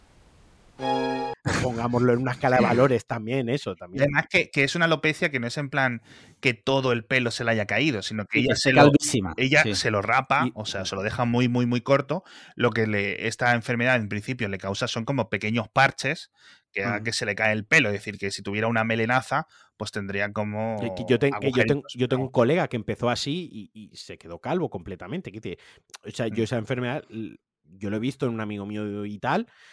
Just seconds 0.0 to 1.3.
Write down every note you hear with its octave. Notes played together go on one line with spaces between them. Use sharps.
C3 A#4 G#5